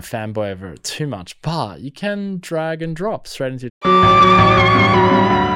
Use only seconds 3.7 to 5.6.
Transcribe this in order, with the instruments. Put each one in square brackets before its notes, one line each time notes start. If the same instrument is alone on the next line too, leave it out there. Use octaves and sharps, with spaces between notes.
[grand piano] F#3 [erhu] D6
[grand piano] A1
F#3
A1
[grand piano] A1 [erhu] C#6
[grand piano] G2
[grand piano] F#3 [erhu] B5
[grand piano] G2
D2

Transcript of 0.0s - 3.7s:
fanboy over it too much, but you can drag and drop straight into your